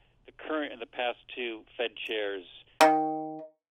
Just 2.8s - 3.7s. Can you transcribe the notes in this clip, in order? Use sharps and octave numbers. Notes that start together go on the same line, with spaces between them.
D#3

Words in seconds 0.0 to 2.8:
the current and the past two Fed chairs